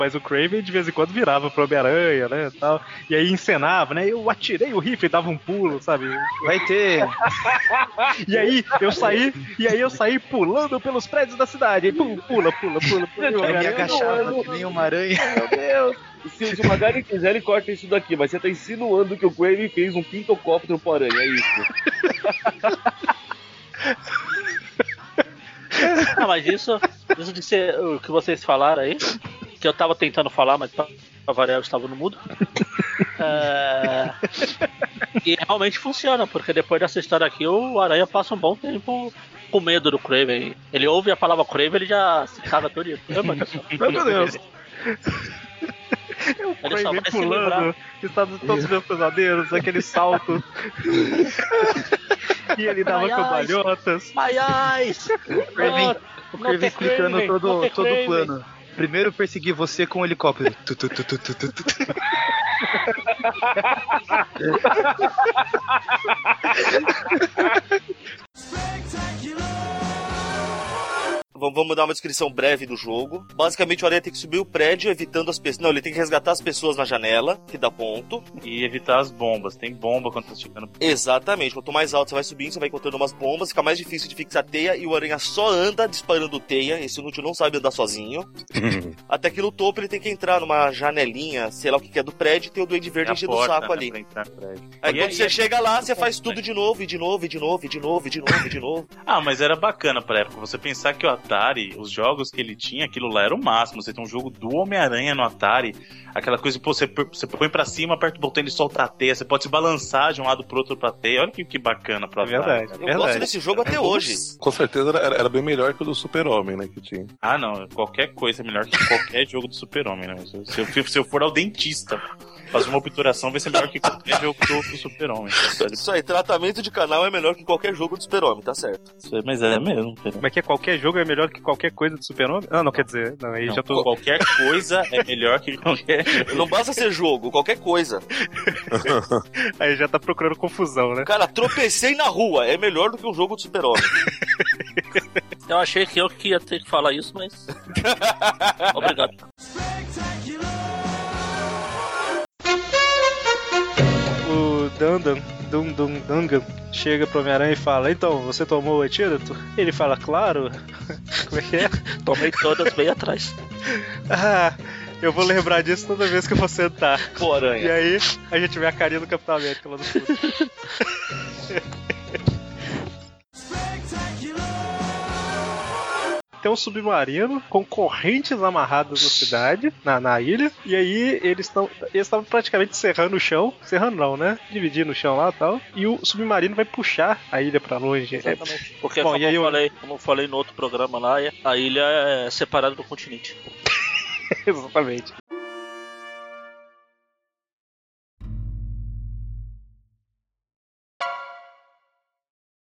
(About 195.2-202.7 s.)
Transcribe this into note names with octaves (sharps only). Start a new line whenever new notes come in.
A#3 E4 F4 D5
G1 A2
C#5 F5 B5 C#6 F6 C#7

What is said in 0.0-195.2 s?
Mas o Craven de vez em quando virava pro Homem-Aranha, né? Tal, e aí encenava, né? Eu atirei o rifle e dava um pulo, sabe? Vai ter. E aí eu saí, e aí eu saí pulando pelos prédios da cidade. Aí, pum, pula, pula, pula, pula. o Eu me agachava "Não, que nem uma aranha. Meu Deus! Se, se o Magari quiser, ele corta isso daqui, mas você tá insinuando que o Craven fez um pintocóptero pro aranha, é isso. Não, mas isso, isso de ser o que vocês falaram aí, que eu tava tentando falar, mas pra pra variar eu estava no mudo. É, E realmente funciona, porque depois dessa história aqui, o Aranha passa um bom tempo com medo do Craven. Ele ouve a palavra Craven, ele já se caga todo dia. Meu Deus. Ele se livrar. pulando, está todos os meus pesadelos, aquele salto. e ele dava cambalhotas. Ai, ai! O Craven, o ter explicando todo, todo o plano. Primeiro persegui você com um helicóptero. Tu, tu, tu, tu, tu, tu, tu. Vamos vamos dar uma descrição breve do jogo. Basicamente, o Aranha tem que subir o prédio evitando as pessoas. Não, ele tem que resgatar as pessoas na janela, que dá ponto. E evitar as bombas. Tem bomba quando tá chegando. Exatamente. Quanto mais alto você vai subindo, você vai encontrando umas bombas, fica mais difícil de fixar teia e o Aranha só anda disparando teia. Esse inútil não sabe andar sozinho. Até que no topo ele tem que entrar numa janelinha, sei lá o que que é do prédio, e tem o Duende Verde É a enchendo o saco né, ali. Aí E quando é- você é- chega lá, você faz tudo de novo, e de novo, e de novo, e de novo, e de novo, e de novo. Ah, mas era bacana pra época. Você pensar que ó, Atari, os jogos que ele tinha, aquilo lá era o máximo. Você tem um jogo do Homem-Aranha no Atari, aquela coisa que pô, você, você põe pra cima, aperta o botão e ele solta a teia, você pode se balançar de um lado pro outro pra teia. Olha que, que bacana pro Atari. verdade, cara. Eu verdade. gosto desse jogo até hoje. Com certeza era, era bem melhor que o do Super-Homem, né? Que tinha. Ah, não, qualquer coisa é melhor que qualquer jogo do Super-Homem, né? Se eu, se eu- se eu for ao dentista fazer uma obturação, vai ser melhor que qualquer jogo do, Super-Homem. Isso aí, tratamento de canal é melhor que qualquer jogo do Super-Homem, tá certo. Mas é mesmo. Como é que é? Qualquer jogo é melhor que qualquer coisa do super-homem? Ah, não, quer dizer, não, aí Não, já tô... Qualquer coisa é melhor que qualquer jogo. Não basta ser jogo, qualquer coisa. aí já tá procurando confusão, né? Cara, tropecei na rua, é melhor do que um jogo do Super-Homem. Eu achei que eu que ia ter que falar isso, mas. Obrigado. O Dandan, Dangan, chega pro Homem-Aranha e fala: Então, você tomou o antídoto? Ele fala: Claro. Como é que é? Tomei todas bem atrás. Ah, eu vou lembrar disso toda vez que eu vou sentar. Pô, Aranha. E aí, a gente vê a carinha do Capitão América lá no fundo. Tem um submarino com correntes amarradas na cidade, na, na ilha, e aí eles estão eles estavam praticamente serrando o chão, serrando não, né? Dividindo o chão lá e tal, e o submarino vai puxar a ilha pra longe. É- Exatamente. Porque, Bom, como, e aí eu eu- falei, como eu falei no outro programa lá, a ilha é separada do continente. Exatamente.